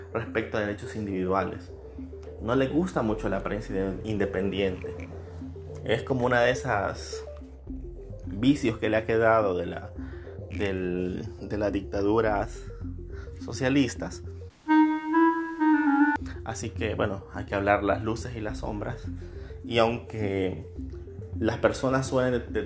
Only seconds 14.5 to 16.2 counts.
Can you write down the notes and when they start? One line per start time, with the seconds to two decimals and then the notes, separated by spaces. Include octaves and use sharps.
14.68 D#4
15.13 E4
15.60 D#4
15.74 D4
15.86 C#4
16.00 D4